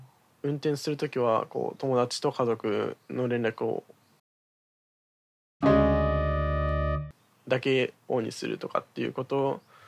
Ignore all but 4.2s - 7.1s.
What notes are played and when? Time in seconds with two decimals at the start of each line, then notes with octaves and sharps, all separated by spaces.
5.63 D2 C#3 G#3 D5 D#5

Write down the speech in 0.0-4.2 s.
運転する時はこう友達と家族の連絡を